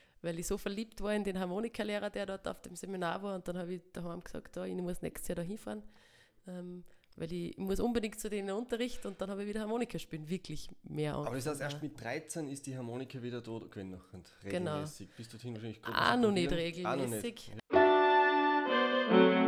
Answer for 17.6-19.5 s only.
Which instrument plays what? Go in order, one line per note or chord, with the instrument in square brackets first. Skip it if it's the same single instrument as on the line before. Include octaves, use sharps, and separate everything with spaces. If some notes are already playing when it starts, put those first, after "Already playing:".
[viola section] D4 A5 [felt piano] F#4 E5
[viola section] B3 C5 D5
F#3 A3 C4